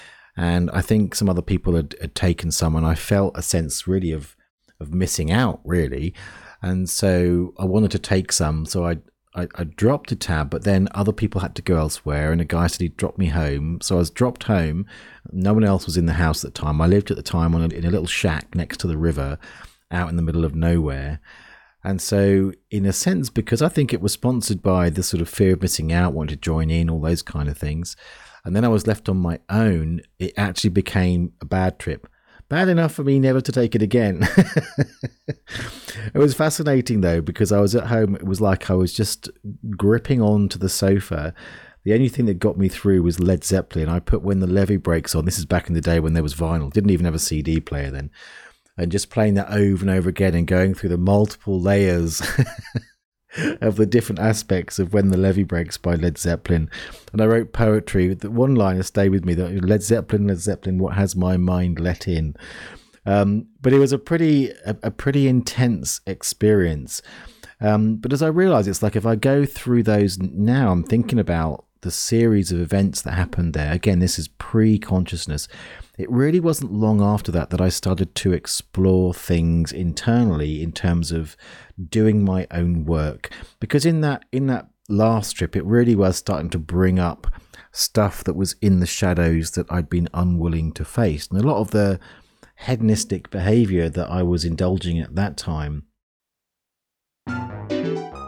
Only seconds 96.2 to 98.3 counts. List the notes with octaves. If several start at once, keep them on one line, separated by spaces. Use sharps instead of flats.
F#2 A#2 B3 A5 F6
A1 G#2
C4 C#4 D#4 F#4 B4 D5
E3 G4 A4
F#5 G5 B5
C#2 D#6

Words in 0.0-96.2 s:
And I think some other people had, had taken some, and I felt a sense really of of missing out, really. And so I wanted to take some. So I, I, I, dropped a tab, but then other people had to go elsewhere. And a guy said he'd drop me home. So I was dropped home. No one else was in the house at the time. I lived at the time on a, in a little shack next to the river out in the middle of nowhere. And so, in a sense, because I think it was sponsored by the sort of fear of missing out, wanting to join in, all those kind of things, and then I was left on my own, it actually became a bad trip. Bad enough for me never to take it again. it was fascinating though, because I was at home. It was like I was just gripping onto the sofa. The only thing that got me through was Led Zeppelin. I put When the Levee Breaks on. This is back in the day when there was vinyl. Didn't even have a CD player then. And just playing that over and over again and going through the multiple layers of the different aspects of When the Levee Breaks by Led Zeppelin. And I wrote poetry. The one line has stayed with me that Led Zeppelin, Led Zeppelin, what has my mind let in? Um, but it was a pretty, a, a pretty intense experience. Um, but as I realize, it's like if I go through those now, I'm thinking about the series of events that happened there. Again, this is pre consciousness it really wasn't long after that that I started to explore things internally in terms of doing my own work. Because in that in that last trip, it really was starting to bring up stuff that was in the shadows that I'd been unwilling to face. And a lot of the hedonistic behavior that I was indulging at that time